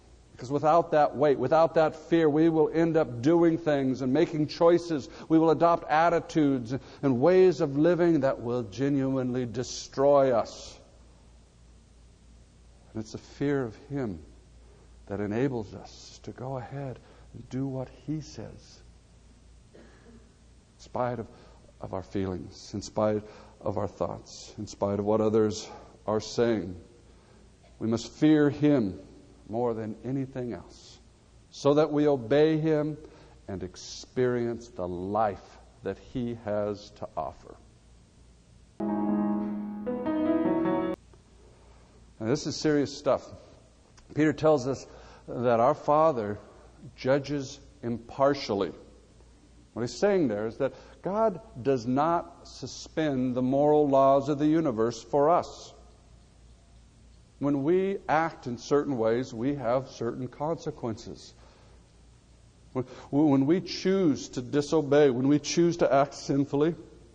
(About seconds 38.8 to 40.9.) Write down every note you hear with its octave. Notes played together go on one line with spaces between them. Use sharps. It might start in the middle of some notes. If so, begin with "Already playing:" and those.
Already playing: F#3 G#3 E4
D#4
G#3
B3
D#4
E4
F#3
F#3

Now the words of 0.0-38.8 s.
Because without that weight, without that fear, we will end up doing things and making choices. We will adopt attitudes and ways of living that will genuinely destroy us. And it's the fear of Him that enables us to go ahead and do what He says. In spite of, of our feelings, in spite of our thoughts, in spite of what others are saying. We must fear Him more than anything else so that we obey Him and experience the life that He has to offer.